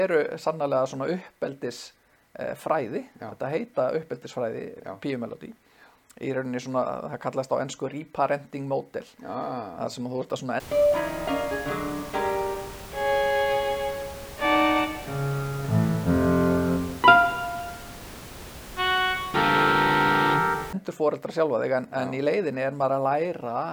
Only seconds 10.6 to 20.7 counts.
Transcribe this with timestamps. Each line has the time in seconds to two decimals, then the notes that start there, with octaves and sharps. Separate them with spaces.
10.71 D5
10.93 D#3 F3 D#4 E4
11.27 C#4 A#4 D5 D#5 F5
11.51 G#4
11.66 D3 F#3 G#3
12.13 G3 G#3 G4 A#4
12.94 G#4 C#5
14.39 D#4 D5 F#5 A5
15.07 C#3
15.68 A2 E3
16.04 F2 C3
17.04 F5 B5
18.78 F#4
19.34 D3 F4 G4 A4 A#4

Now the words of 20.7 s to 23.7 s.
endur foreldra sjálfa þig en, en í leiðinni er maður að læra